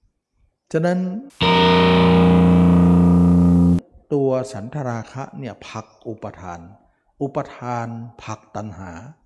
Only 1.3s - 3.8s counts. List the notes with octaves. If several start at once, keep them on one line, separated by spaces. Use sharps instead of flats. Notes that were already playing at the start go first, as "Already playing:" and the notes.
F2 A#4